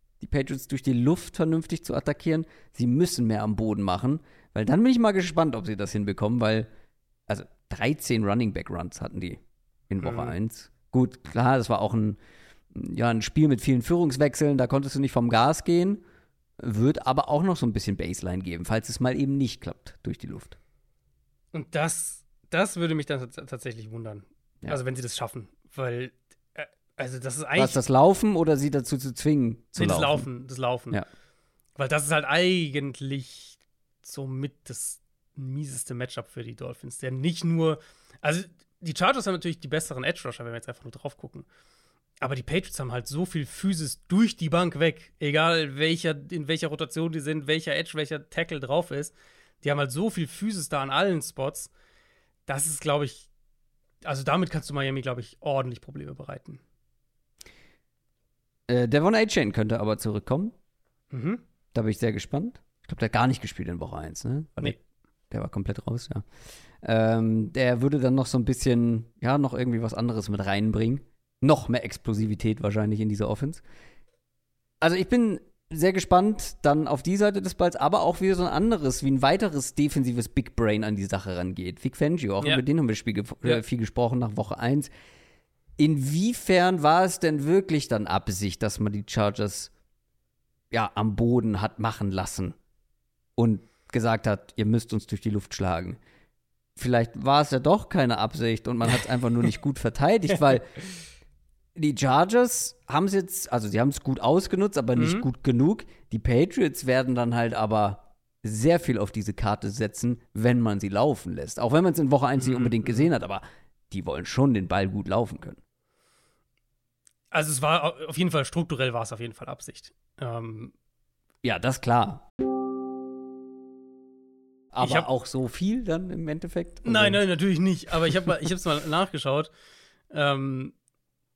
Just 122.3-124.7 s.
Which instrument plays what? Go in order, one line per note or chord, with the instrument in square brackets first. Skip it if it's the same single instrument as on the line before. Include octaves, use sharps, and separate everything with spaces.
[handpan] C4 G4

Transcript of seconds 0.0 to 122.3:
die Patriots durch die Luft vernünftig zu attackieren. Sie müssen mehr am Boden machen, weil dann bin ich mal gespannt, ob sie das hinbekommen, weil, also 13 Running Back Runs hatten die in Woche mhm. 1. Gut, klar, das war auch ein ja, ein Spiel mit vielen Führungswechseln, da konntest du nicht vom Gas gehen. Wird aber auch noch so ein bisschen Baseline geben, falls es mal eben nicht klappt durch die Luft. Und das, das würde mich dann tatsächlich wundern. Ja. Also, wenn sie das schaffen. Weil, äh, also, das ist eigentlich. Was, das Laufen oder sie dazu zu zwingen? Zu nee, das Laufen. Das Laufen. Ja. Weil das ist halt eigentlich somit das mieseste Matchup für die Dolphins. Der nicht nur. Also, die Chargers haben natürlich die besseren Edge-Rusher, wenn wir jetzt einfach nur drauf gucken. Aber die Patriots haben halt so viel Physis durch die Bank weg. Egal welcher, in welcher Rotation die sind, welcher Edge, welcher Tackle drauf ist. Die haben halt so viel Physis da an allen Spots. Das ist, glaube ich, also damit kannst du Miami, glaube ich, ordentlich Probleme bereiten. Äh, Devon A-Chain könnte aber zurückkommen. Mhm. Da bin ich sehr gespannt. Ich glaube, der hat gar nicht gespielt in Woche 1, ne? War nee. Der, der, war komplett raus, ja. Ähm, der würde dann noch so ein bisschen, ja, noch irgendwie was anderes mit reinbringen noch mehr Explosivität wahrscheinlich in dieser Offense. Also ich bin sehr gespannt dann auf die Seite des Balls, aber auch wie so ein anderes, wie ein weiteres defensives Big Brain an die Sache rangeht. Vic Fangio, auch ja. über den haben wir Spiel, äh, ja. viel gesprochen nach Woche 1. Inwiefern war es denn wirklich dann Absicht, dass man die Chargers ja, am Boden hat machen lassen und gesagt hat, ihr müsst uns durch die Luft schlagen. Vielleicht war es ja doch keine Absicht und man hat es einfach nur nicht gut verteidigt, weil die Chargers haben es jetzt, also sie haben es gut ausgenutzt, aber nicht Mhm. gut genug. Die Patriots werden dann halt aber sehr viel auf diese Karte setzen, wenn man sie laufen lässt. Auch wenn man es in Woche 1 nicht Mhm. unbedingt gesehen hat, aber die wollen schon den Ball gut laufen können. Also es war auf jeden Fall, strukturell war es auf jeden Fall Absicht. Ähm, Ja, das klar.